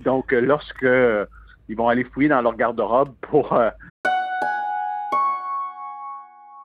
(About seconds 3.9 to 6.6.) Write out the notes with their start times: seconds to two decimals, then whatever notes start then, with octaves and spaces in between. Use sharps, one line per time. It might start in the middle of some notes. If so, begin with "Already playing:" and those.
4.05 F#5
4.42 G#5
5.12 C#6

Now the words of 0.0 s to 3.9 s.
Donc, lorsque ils vont aller fouiller dans leur garde-robe pour euh,